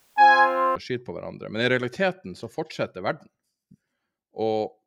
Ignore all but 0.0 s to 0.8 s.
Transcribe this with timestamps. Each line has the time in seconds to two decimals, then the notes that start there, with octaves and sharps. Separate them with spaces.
0.18 C4 F4 G#5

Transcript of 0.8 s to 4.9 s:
og skyter på hverandre. Men i realiteten så fortsetter verden. Og,